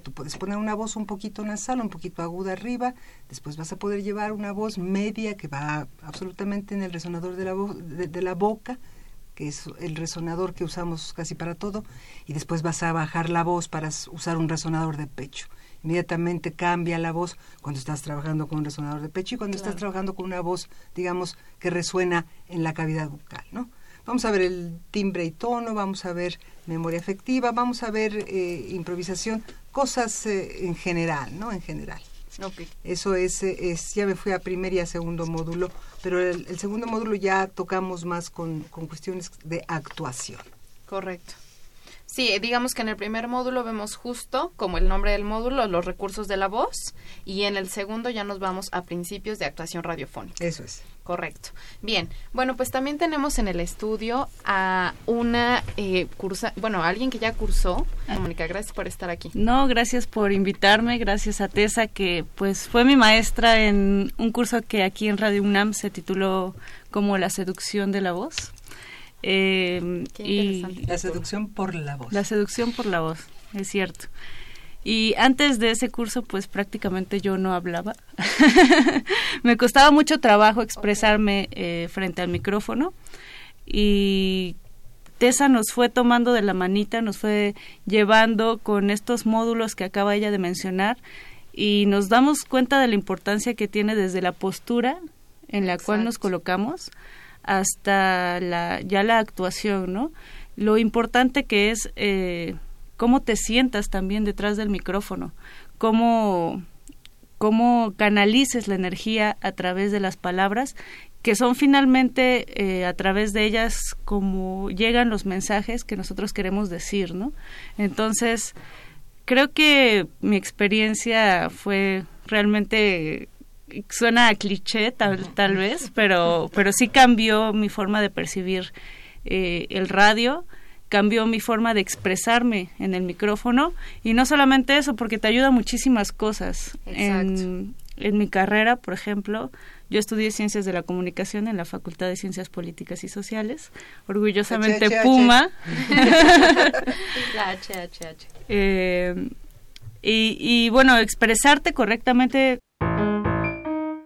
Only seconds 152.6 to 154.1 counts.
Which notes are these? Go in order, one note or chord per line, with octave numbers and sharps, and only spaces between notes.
A1
G#3
A1
D7
D#4